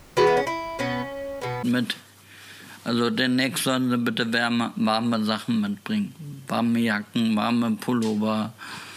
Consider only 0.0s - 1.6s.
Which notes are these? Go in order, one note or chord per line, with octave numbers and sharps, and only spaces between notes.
E3 G#3 B3 F#4
E4
C#4
E4
B2 B3 C#4
B2 B3